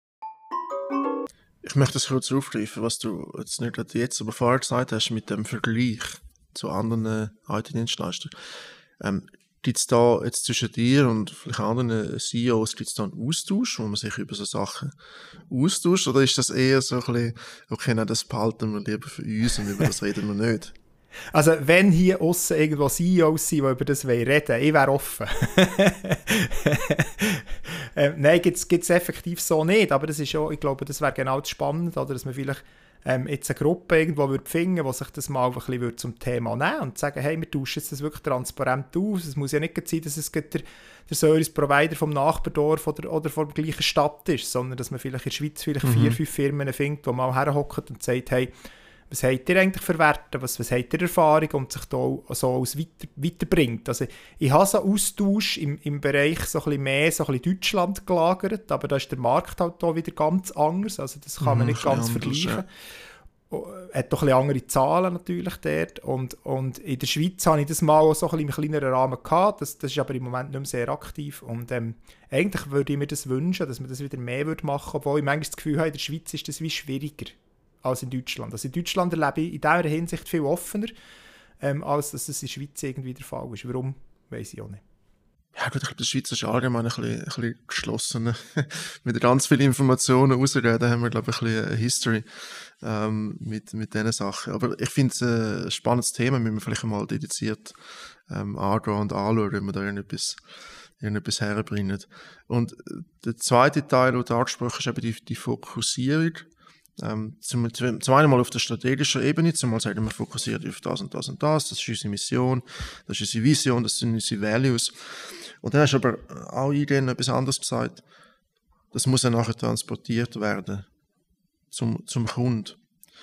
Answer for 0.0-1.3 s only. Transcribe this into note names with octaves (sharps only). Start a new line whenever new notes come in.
A5
E4 F4 B5 C6
G4 C#5 D#6
C#4 G4 G#4 A#5 C6 C#6
D#4 G4 A#4 B4 D5